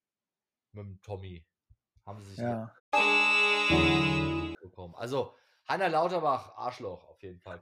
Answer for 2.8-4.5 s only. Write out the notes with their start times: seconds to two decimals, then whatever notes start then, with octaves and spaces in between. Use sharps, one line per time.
2.93 G#3 D4 G#4 E6
3.70 E2 D3 F#3 E4